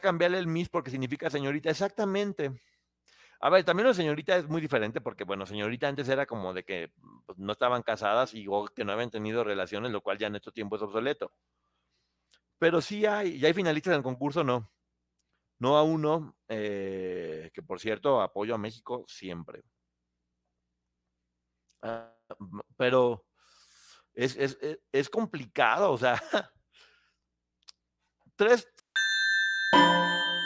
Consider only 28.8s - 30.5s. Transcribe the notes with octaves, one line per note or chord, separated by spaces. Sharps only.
G6 A6
F3 D4 B5 A6 G7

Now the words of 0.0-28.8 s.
cambiarle el Miss porque significa señorita. Exactamente. A ver, también la señorita es muy diferente porque, bueno, señorita antes era como de que pues, no estaban casadas y que no habían tenido relaciones, lo cual ya en estos tiempos es obsoleto. Pero sí hay, ya hay finalistas en el concurso, no. No a uno, eh, que por cierto, apoyo a México siempre. Ah, pero es, es complicado, o sea, tres,